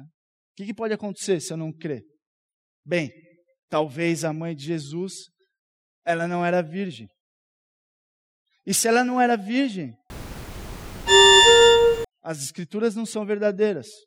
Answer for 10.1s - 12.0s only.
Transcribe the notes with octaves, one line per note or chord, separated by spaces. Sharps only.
G4 A#5 A6
A#4